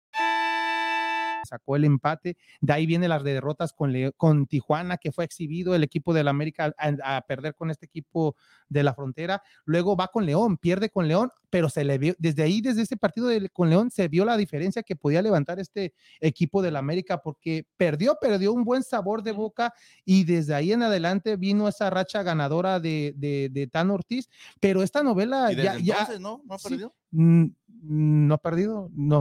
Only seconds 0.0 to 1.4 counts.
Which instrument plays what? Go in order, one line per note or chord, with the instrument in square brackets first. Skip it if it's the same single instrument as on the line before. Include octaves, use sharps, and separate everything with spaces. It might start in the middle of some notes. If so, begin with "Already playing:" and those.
[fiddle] E4 A5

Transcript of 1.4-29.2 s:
sacó el empate. De ahí vienen las derrotas con, con Tijuana, que fue exhibido el equipo del América a, a perder con este equipo de la frontera. Luego va con León, pierde con León, pero se le vio, desde ahí, desde ese partido de- con León, se vio la diferencia que podía levantar este equipo del América, porque perdió, perdió un buen sabor de boca y desde ahí en adelante vino esa racha ganadora de, de, de Tan Ortiz, pero esta novela Y desde ya, ya entonces, ¿no? ¿No ha sí. No ha perdido, no.